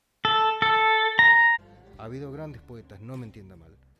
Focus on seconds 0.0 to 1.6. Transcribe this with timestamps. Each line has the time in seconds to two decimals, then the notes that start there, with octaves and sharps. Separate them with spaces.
0.25 A4
0.62 A4
1.19 A#5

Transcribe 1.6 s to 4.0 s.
Ha habido grandes poetas, no me entienda mal.